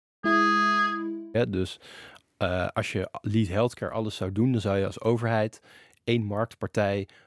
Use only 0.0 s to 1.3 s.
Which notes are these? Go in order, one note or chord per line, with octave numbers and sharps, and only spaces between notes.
G#3 E4 G#4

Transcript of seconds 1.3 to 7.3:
Hè? Dus eh, als je Lead Healthcare alles zou doen, dan zou je als overheid één marktpartij